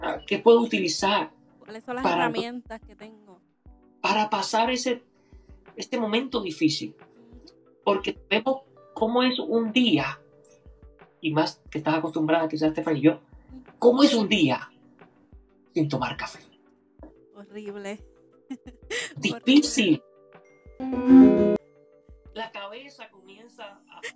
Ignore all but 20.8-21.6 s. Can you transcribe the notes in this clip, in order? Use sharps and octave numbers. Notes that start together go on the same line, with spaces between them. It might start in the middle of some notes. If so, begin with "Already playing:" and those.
Already playing: C4
B3
F3 C4
G#3
G#3